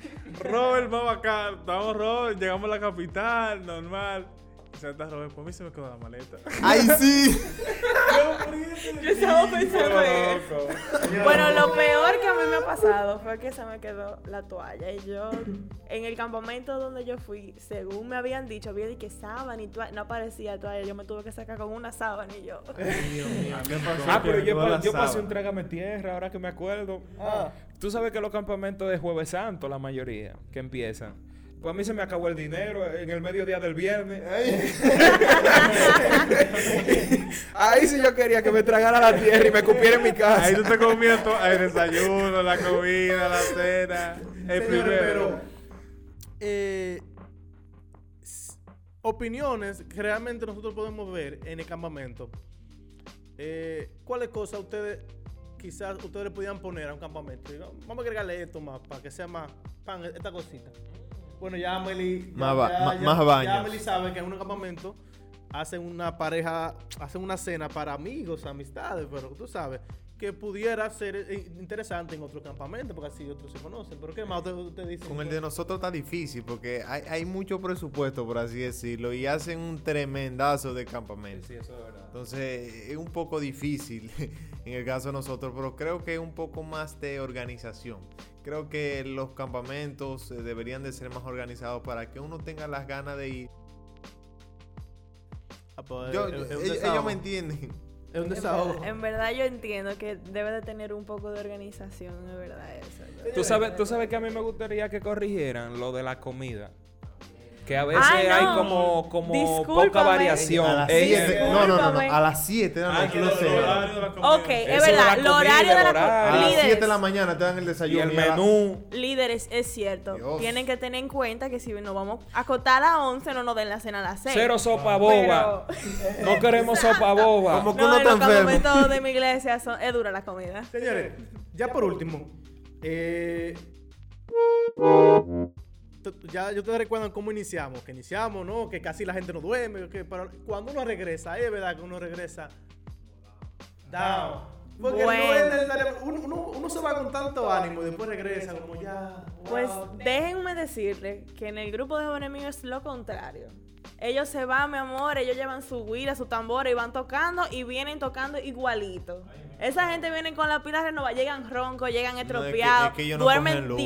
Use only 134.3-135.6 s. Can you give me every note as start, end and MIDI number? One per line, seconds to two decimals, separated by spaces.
134.32 134.67 70
134.79 135.17 51
134.79 135.17 63
134.79 135.17 67
134.79 135.17 68
134.79 135.17 71
135.19 135.43 41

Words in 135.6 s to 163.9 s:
ya yo te recuerdan cómo iniciamos, que iniciamos, ¿no? Que casi la gente no duerme, que, pero cuando uno regresa, es verdad que uno regresa down. Porque Bueno. no es necesario- uno, uno- uno se va con tanto ánimo y después regresa como ya. Pues déjenme decirle que en el grupo de jóvenes míos es lo contrario. Ellos se van, mi amor, ellos llevan su guira, su tambor y van tocando y vienen tocando igualito. Esa gente viene con la pila renovada, llegan roncos, llegan estropeados, es que ellos no duermen cogen lucha.